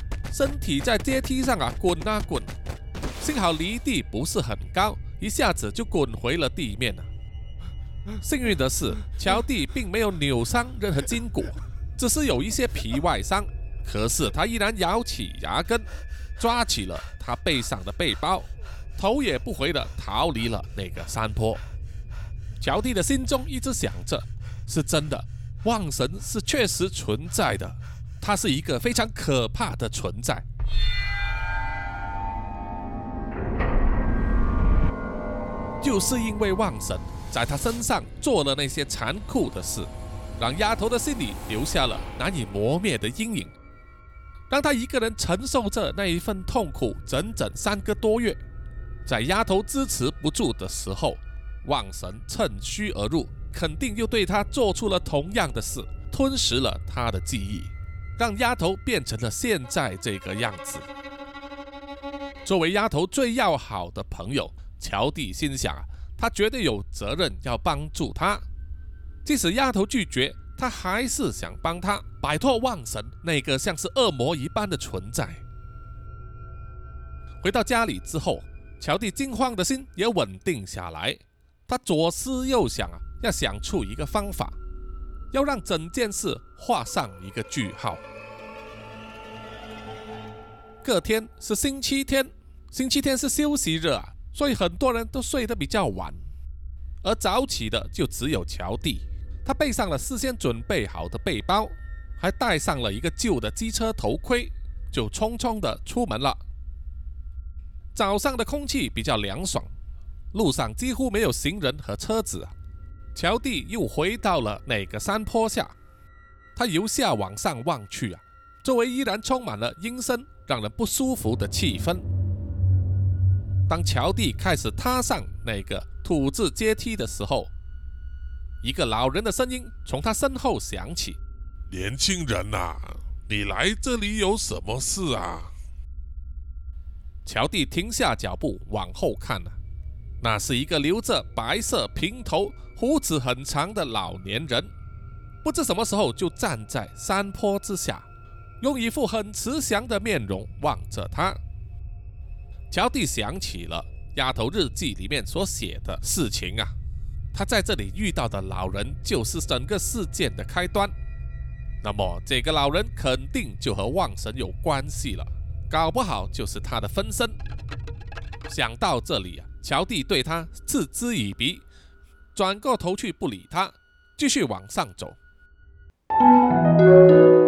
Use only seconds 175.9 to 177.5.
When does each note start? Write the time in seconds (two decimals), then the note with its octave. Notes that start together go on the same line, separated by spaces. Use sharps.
176.10 A5
176.20 B3 G#5
176.43 F#5
176.51 E3
176.65 D#5
176.79 F#4
176.87 C#5
177.09 D#4 B4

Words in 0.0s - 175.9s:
身体在阶梯上啊滚啊滚，幸好离地不是很高，一下子就滚回了地面了。幸运的是，乔蒂并没有扭伤任何筋骨，只是有一些皮外伤。可是他依然咬起牙根，抓起了他背上的背包。头也不回地逃离了那个山坡。乔蒂的心中一直想着：是真的，望神是确实存在的，他是一个非常可怕的存在。就是因为望神在他身上做了那些残酷的事，让丫头的心里留下了难以磨灭的阴影，让他一个人承受着那一份痛苦整整三个多月。在丫头支持不住的时候，望神趁虚而入，肯定又对他做出了同样的事，吞噬了他的记忆，让丫头变成了现在这个样子。作为丫头最要好的朋友，乔蒂心想啊，他绝对有责任要帮助他。即使丫头拒绝，他还是想帮她摆脱望神那个像是恶魔一般的存在。回到家里之后。乔蒂惊慌的心也稳定下来，他左思右想啊，要想出一个方法，要让整件事画上一个句号。隔天是星期天，星期天是休息日啊，所以很多人都睡得比较晚，而早起的就只有乔蒂。他背上了事先准备好的背包，还戴上了一个旧的机车头盔，就匆匆的出门了。早上的空气比较凉爽，路上几乎没有行人和车子。乔蒂又回到了那个山坡下，他由下往上望去啊，周围依然充满了阴森、让人不舒服的气氛。当乔蒂开始踏上那个土质阶梯的时候，一个老人的声音从他身后响起：“年轻人呐，你来这里有什么事啊？”乔蒂停下脚步，往后看了，那是一个留着白色平头、胡子很长的老年人，不知什么时候就站在山坡之下，用一副很慈祥的面容望着他。乔蒂想起了丫头日记里面所写的事情啊，他在这里遇到的老人就是整个事件的开端，那么这个老人肯定就和望神有关系了。搞不好就是他的分身。想到这里啊，乔蒂对他嗤之以鼻，转过头去不理他，继续往上走。